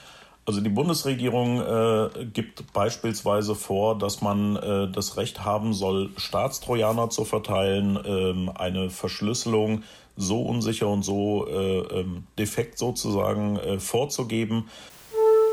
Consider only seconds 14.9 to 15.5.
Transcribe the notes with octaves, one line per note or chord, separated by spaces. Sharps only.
A4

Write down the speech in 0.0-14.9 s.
Also die Bundesregierung äh, gibt beispielsweise vor, dass man äh, das Recht haben soll, Staatstrojaner zu verteilen, ähm, eine Verschlüsselung so unsicher und so äh, ähm, defekt sozusagen äh, vorzugeben,